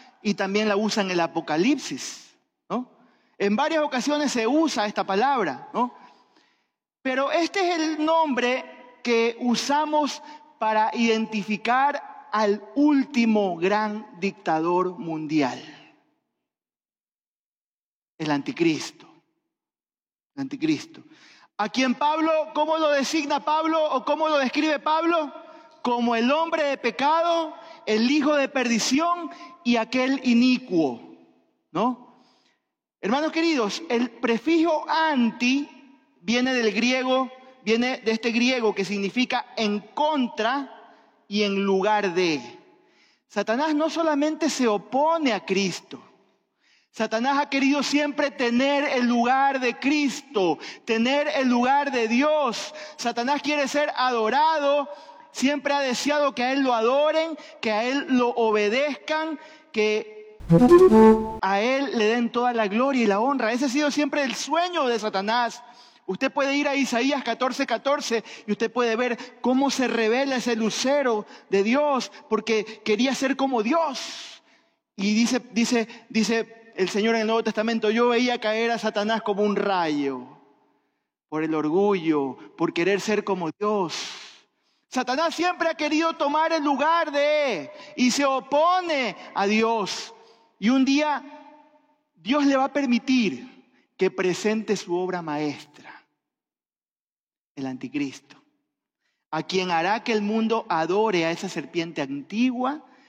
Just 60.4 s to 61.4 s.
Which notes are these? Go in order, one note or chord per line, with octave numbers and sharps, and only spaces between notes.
E3
B3
F4
F#4
A3